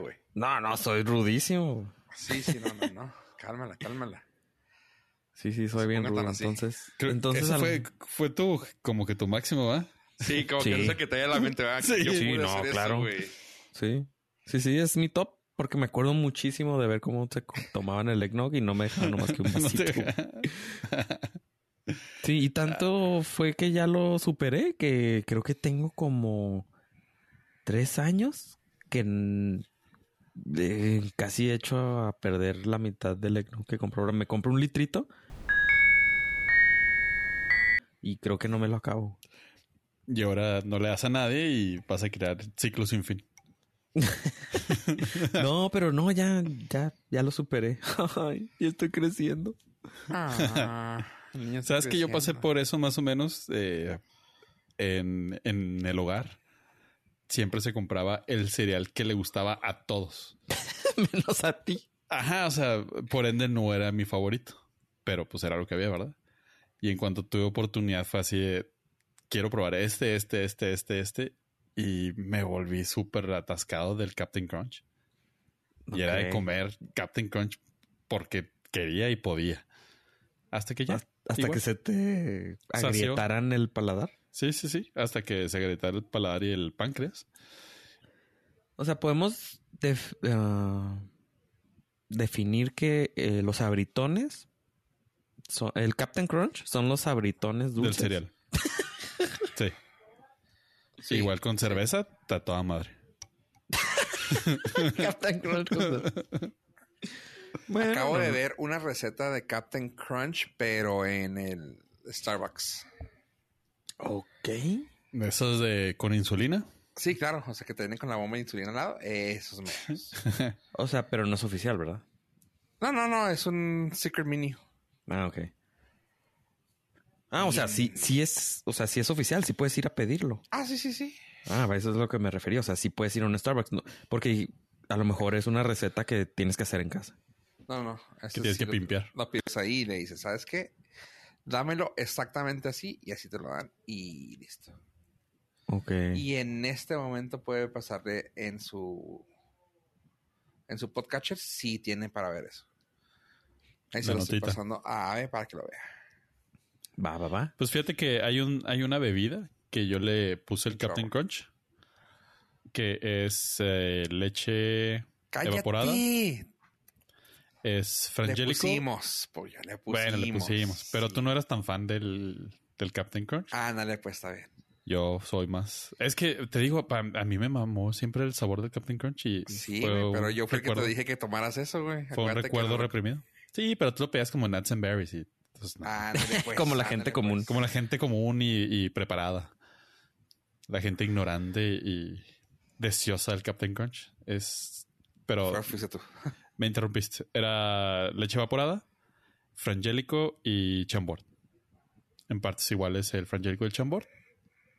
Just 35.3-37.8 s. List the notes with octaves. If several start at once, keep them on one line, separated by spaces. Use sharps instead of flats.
G#6
C#7
A#6
B6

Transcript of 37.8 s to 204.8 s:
y creo que no me lo acabo. Y ahora no le das a nadie y vas a crear ciclos sin fin. No, pero no, ya, ya, ya lo superé. Ya estoy creciendo. Ah, niño Sabes que yo pasé por eso más o menos eh, en, en el hogar. Siempre se compraba el cereal que le gustaba a todos. Menos a ti. Ajá, o sea, por ende no era mi favorito, pero pues era lo que había, ¿verdad? Y en cuanto tuve oportunidad fue así de, quiero probar este, este, este, este, este. y me volví súper atascado del Captain Crunch. Y era de comer Captain Crunch porque quería y podía. Hasta que ya. Hasta que se te Sació. agrietaran el paladar. Sí, sí, sí. Hasta que se agrietara el paladar y el páncreas. O sea, podemos def- ah, definir que eh, los abritones, son, el Captain Crunch son los abritones dulces. Del cereal. Sí. Sí. Igual con cerveza, está toda madre. Captain Crunch. bueno, Acabo de ver una receta de Captain Crunch, pero en el Starbucks. Ok. Esos de con insulina. Sí, claro. O sea, que te vienen con la bomba de insulina al lado. Esos menos. O sea, pero no es oficial, ¿verdad? No, no, no. Es un secret mini. Ah, ok. Ah, o sea, sí, sí es, o sea, sí es oficial, sí puedes ir a pedirlo. Ah, sí, sí, sí. Ah, eso es lo que me refería. O sea, sí puedes ir a un Starbucks. no- porque a lo mejor es una receta que tienes que hacer en casa. No, no. Que tienes sí que lo- pimpear. Lo pides ahí y le dices, ¿sabes qué? Dámelo exactamente así y así te lo dan y listo. Ok. Y en este momento puede pasarle en su en su podcatcher sí tiene para ver eso. Ahí se La lo estoy pasando a Ave para que lo vea. Va, va, va. Pues fíjate que hay un, hay una bebida que yo le puse el Captain Crunch. Que es eh, leche evaporada. ¡Cállate! Es Le frangélico. pusimos. Pues ya le pusimos. Bueno, le pusimos. Pero tú no eras tan fan del, del Captain Crunch. Ándale, pues está bien. Yo soy más. Es que te digo, pa- a mí me mamó siempre el sabor del Captain Crunch y Sí, fue güey, pero yo fui el que recuerdo- te dije que tomaras eso, güey. Fue un recuerdo no- reprimido. Sí, pero tú lo pedías como nuts and berries y entonces, no. Ándale, pues, Como la ándale, gente común. pues. como la gente común y, y preparada. La gente ignorante y deseosa del Captain Crunch. Es. Pero tú. me interrumpiste. Era leche evaporada, frangélico y chambord. En partes iguales el frangélico y el chambord.